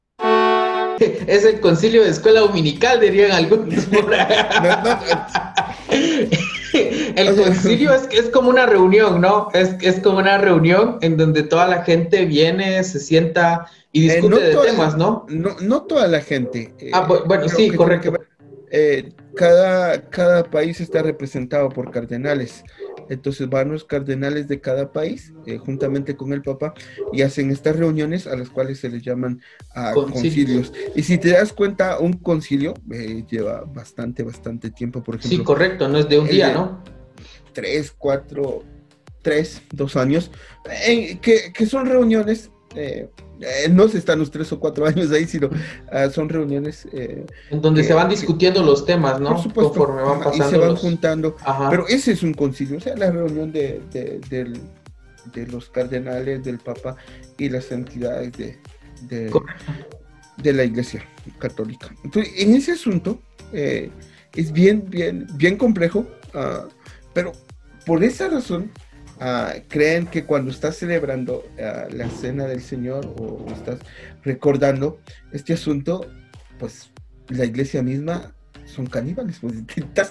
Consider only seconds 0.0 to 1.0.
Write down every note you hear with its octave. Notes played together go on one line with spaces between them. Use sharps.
A3 F#4